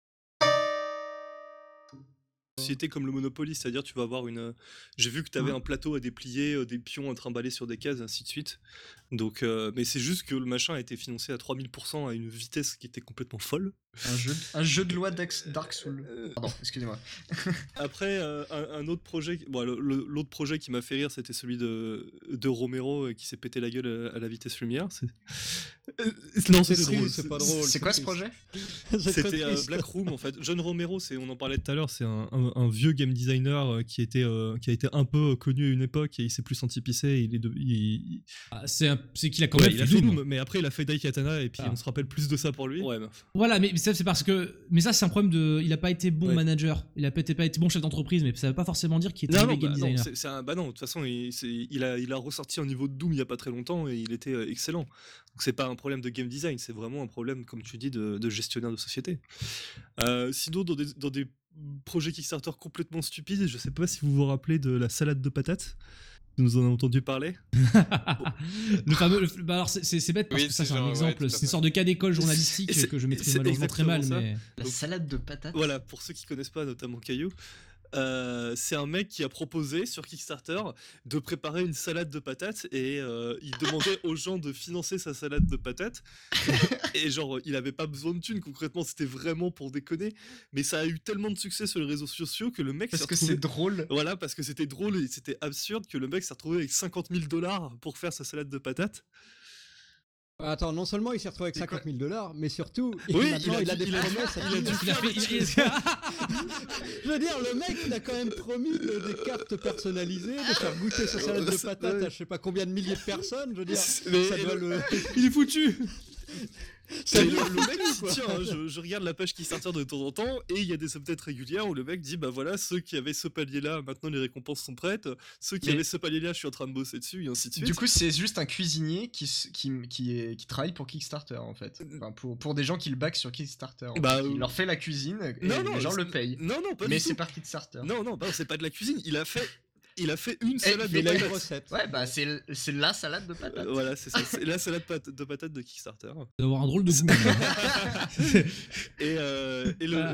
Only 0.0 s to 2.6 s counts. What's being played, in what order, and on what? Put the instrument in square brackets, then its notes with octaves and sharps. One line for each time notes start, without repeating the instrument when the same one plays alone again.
[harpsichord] D#4 D5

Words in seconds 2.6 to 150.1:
société comme le Monopoly, c'est-à-dire tu vas avoir une. euh, J'ai vu que tu avais Ouais. un plateau à déplier, euh, des pions à trimballer sur des cases, ainsi de suite. Donc, euh, mais c'est juste que le machin a été financé à 3000% à une vitesse qui était complètement folle. Un jeu, un jeu de loi d'Ax- Dark Souls. Euh, Pardon, excusez-moi. Après, euh, un, un autre projet, bon, le- le- l'autre projet qui m'a fait rire, c'était celui de, de Romero euh, qui s'est pété la gueule à, à la vitesse lumière. C'est... Euh, non, C'est drôle. c'est pas drôle. C'est quoi ce projet C'était euh. Black Room en fait. John Romero, c'est on en parlait tout à l'heure, c'est un, un- un vieux game designer euh, qui était euh, qui a été un peu connu à une époque et il s'est plus senti pisser. Il est de, il, Ah, c'est qu'il a quand ouais, même il a fait Doom. Doom, mais après il a fait Daikatana et puis Ah. on se rappelle plus de ça pour lui. Ouais, mais- Voilà, mais ça c'est parce que, mais ça c'est un problème de, il a pas été bon Ouais. manager, il a pas été, pas été bon chef d'entreprise, mais ça veut pas forcément dire qu'il était Non, non, game bah, non, designer. c'est un, bah non, de toute façon, il, il a, il a ressorti un niveau de Doom il y a pas très longtemps et il était excellent. Donc c'est pas un problème de game design, c'est vraiment un problème, comme tu dis, de, de gestionnaire de société. Euh, sinon, dans des, dans des projets Kickstarter complètement stupides, je sais pas si vous vous rappelez de la salade de patates. nous en a entendu parler. le fameux. le- bah alors c'est- bête parce Oui, que ça c'est un ouais, exemple, c'est une sorte de cas d'école journalistique que je maîtrise malheureusement très mal, exactement ça. mais La Donc- salade de patates. Voilà, pour ceux qui connaissent pas, notamment Caillou, euh, c'est un mec qui a proposé sur Kickstarter de préparer une salade de patates et euh, il demandait aux gens de financer sa salade de patates. et genre, il avait pas besoin de thunes, concrètement, c'était vraiment pour déconner. Mais ça a eu tellement de succès sur les réseaux sociaux que le mec Parce s'est que retrouvé- c'est drôle. Voilà, parce que c'était drôle et c'était absurde que le mec s'est retrouvé avec 50 000 dollars pour faire sa salade de patates. Attends, non seulement il s'est retrouvé avec C'est 50 quoi 000 dollars, mais surtout, Oui, il il a des il a- promesses. à il a il Je veux dire, le mec, il a quand même promis de- des cartes personnalisées, de faire goûter sa salade de patates à je sais pas combien de milliers de personnes. Je veux dire, ça doit le. il est foutu. C'est le, mec hein, je, je regarde la page qui sortir de temps en temps et il y a des updates régulières où le mec dit bah voilà ceux qui avaient ce palier là maintenant les récompenses sont prêtes ceux qui Mais- avaient ce palier là je suis en train de bosser dessus et ainsi de suite Du coup, c'est juste un cuisinier qui, qui, qui, est, qui travaille pour Kickstarter en fait. Enfin, pour, pour des gens qui le back sur Kickstarter. Bah. Il euh, leur fait la cuisine et Non, non, les gens le payent. non non pas Mais c'est par Kickstarter. non non bah, c'est pas de la cuisine il a fait il a fait une salade mais de Il a une patates recette. Ouais, bah c'est la salade de patates. Euh, voilà c'est ça c'est la salade pat- de patates de Kickstarter D'avoir un drôle de goût. Et, euh, et le- Voilà.